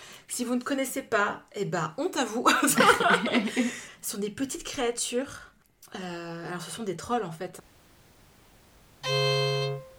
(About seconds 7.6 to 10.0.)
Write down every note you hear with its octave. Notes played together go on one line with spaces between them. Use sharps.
C#3 C5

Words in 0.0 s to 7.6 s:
Si vous ne connaissez pas, eh ben honte à vous. ce sont des petites créatures. Euh, alors ce sont des trolls en fait.